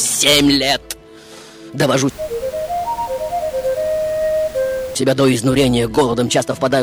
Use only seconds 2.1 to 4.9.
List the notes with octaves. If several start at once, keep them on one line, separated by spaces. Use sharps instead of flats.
D#5
A#4
C5
D#5
F5
A#5
A#5
C5
D#5
F5
D#5
C5
C5
D#5
C5